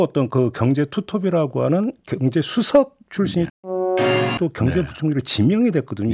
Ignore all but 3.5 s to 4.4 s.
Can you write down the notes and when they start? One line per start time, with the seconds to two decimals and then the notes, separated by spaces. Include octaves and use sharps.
3.64 F#3
3.99 A#2 C#3 D#4 F5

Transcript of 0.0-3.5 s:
어떤 그 경제 투톱이라고 하는 경제 수석 출신이 네.